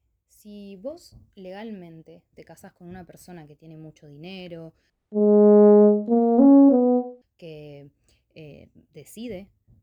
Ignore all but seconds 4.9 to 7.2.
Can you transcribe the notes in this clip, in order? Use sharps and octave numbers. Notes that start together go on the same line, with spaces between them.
G#3
A#3
C#4
B3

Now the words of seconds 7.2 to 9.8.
que eh, decide